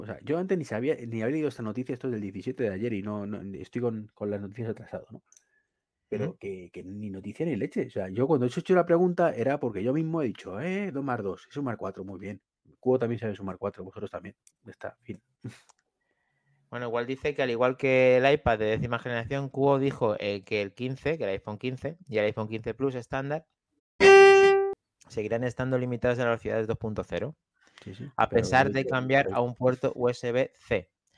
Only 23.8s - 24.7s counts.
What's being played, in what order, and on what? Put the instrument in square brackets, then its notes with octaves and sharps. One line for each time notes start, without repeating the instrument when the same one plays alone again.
[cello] G4